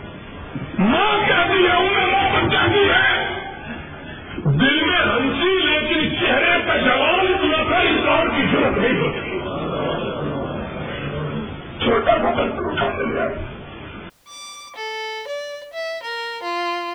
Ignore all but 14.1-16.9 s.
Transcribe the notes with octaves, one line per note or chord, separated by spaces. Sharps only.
D6
A4
D5
E5
A#4
F4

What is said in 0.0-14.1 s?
ماں کہتی ہے انہیں موسم کہتی ہے۔ دل میں ہنسی، لیکن چہرے کا جواب اتنا تھا، انسان کی ضرورت نہیں ہوتی۔ چھوٹا سا برتن اٹھا کے لیا۔